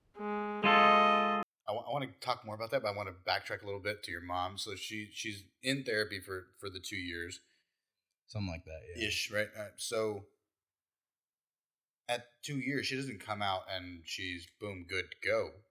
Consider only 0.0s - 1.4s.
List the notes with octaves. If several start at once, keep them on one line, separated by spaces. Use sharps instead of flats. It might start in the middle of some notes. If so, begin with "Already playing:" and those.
G#3
G#3 F4 A4 D#5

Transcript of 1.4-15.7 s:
I, w- I want to talk more about that, but I want to backtrack a little bit to your mom. So she she's in therapy for for the two years Something like that. Yeah. ish, right? Uh, so at two years, she doesn't come out and she's boom good to go,